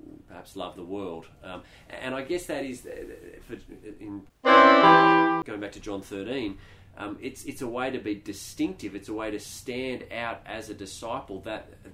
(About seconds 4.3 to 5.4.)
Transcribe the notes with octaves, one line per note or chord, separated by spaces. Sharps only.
C4 C#4 E4 B4 C5 D5
E3 G4 B5